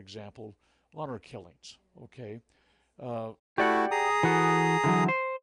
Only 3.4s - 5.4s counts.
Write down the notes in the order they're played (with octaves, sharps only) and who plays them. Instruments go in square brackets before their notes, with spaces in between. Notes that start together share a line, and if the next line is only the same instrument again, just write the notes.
[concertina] A3 E4 F#4 [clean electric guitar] G4 D5 F#5
[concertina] G#4 A#5 D#6
[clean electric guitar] E3 F#4 A4
D3 E3 F#3
C5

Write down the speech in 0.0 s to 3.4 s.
example honor killings. Okay, uh,